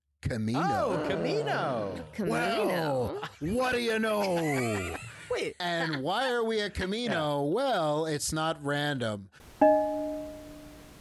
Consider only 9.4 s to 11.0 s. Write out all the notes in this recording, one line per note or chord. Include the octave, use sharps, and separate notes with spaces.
D4 D#5